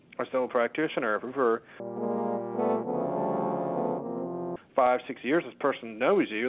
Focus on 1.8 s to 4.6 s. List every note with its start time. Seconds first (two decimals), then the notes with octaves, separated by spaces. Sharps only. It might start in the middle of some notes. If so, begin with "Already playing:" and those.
Already playing: A#2 G3
1.95 G#3 A#3
2.54 A3 B3
2.83 D2 C#3 F3 A3 B3
3.13 G3 A3
3.71 A3 B3
4.01 E2 C3 F3 A#3 C4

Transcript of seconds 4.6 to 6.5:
five, six years, this person knows you.